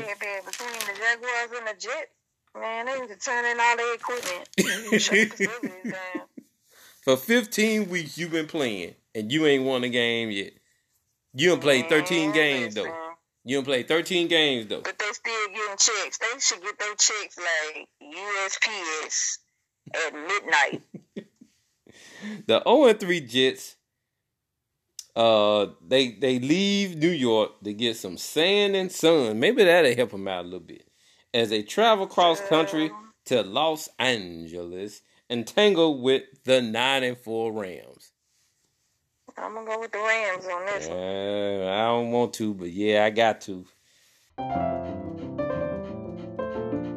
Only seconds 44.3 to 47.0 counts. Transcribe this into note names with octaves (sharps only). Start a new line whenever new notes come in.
C3 G5
F5
F2
E5
F3
G2
E3
C3
D3 D5
C5
E2
D5
G3
A2
F3
A2
A3 C5
A#2 A4
F3 D4